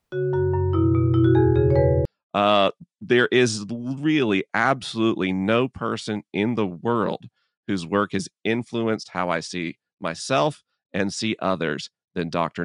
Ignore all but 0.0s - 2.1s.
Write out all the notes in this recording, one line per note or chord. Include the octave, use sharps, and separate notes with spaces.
C#3 F#4
F#2 F#4
F#2
B2 E4
B2
B2 E4
F#4
E2 G#4
C#3 G#4
C#5
E2 B4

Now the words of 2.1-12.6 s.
Uh, there is really absolutely no person in the world whose work has influenced how I see myself and see others than Dr.